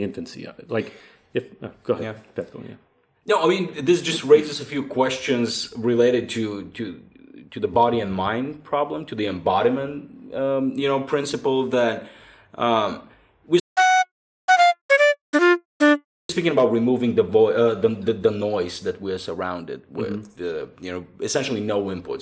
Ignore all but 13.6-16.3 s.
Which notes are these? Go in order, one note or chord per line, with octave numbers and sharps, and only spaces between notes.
F#5
F#5
F5
C#5
D5
D4
F4
D4